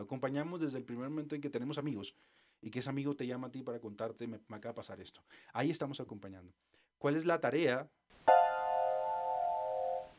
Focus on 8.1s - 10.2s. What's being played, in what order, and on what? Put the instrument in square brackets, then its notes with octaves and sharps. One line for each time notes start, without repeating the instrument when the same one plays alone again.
[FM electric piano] C5 D#5 F5 F#5 A5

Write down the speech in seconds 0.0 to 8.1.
Acompañamos desde el primer momento en que tenemos amigos y que ese amigo te llama a ti para contarte, me, me acaba de pasar esto. Ahí estamos acompañando. ¿Cuál es la tarea